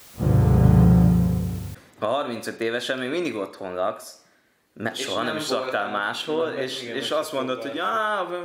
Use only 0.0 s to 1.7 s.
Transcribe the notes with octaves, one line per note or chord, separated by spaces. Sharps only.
F1 C#2 G2 B2 D3 F3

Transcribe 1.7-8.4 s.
ha 35 évesen még mindig otthon laksz, mert soha nem nem is laktál máshol, nem, és, igen, és azt mondod, hogy ah,